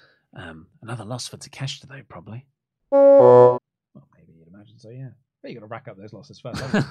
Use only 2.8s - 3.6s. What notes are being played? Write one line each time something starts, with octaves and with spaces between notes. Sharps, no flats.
C#4
B2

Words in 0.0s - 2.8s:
Um, another loss for Takeshita though, probably.